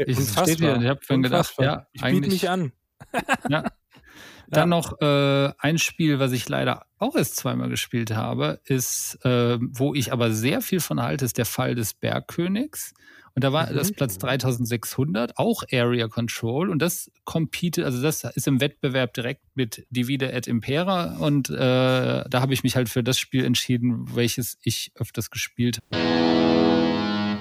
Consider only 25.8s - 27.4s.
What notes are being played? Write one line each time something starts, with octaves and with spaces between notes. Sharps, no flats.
E2 G#2 G#3